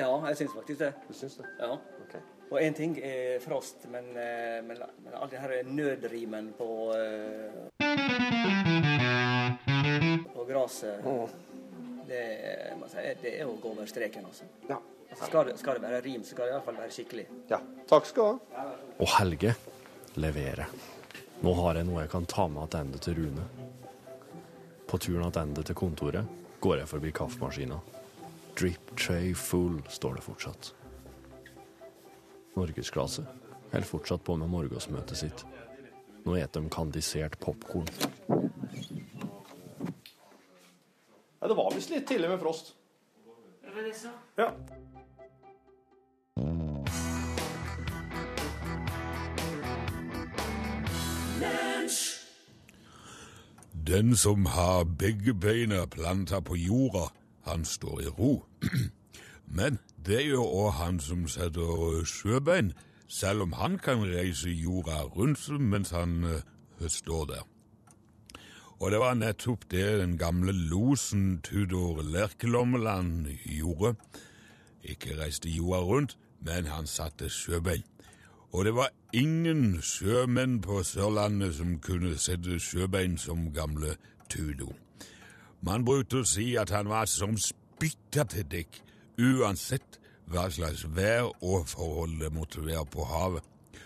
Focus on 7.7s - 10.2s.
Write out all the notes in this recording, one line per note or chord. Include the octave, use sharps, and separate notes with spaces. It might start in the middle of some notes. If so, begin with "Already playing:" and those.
D4
C#4
B3
B3
A#3
F#3
G3
E3
D3
B2
C#3
D3
E3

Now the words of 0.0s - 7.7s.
Ja, jeg syns faktisk det. Du syns det? Ja. Okay. Og én ting er frost, men, eh, men, men all denne her nødrimen på, eh,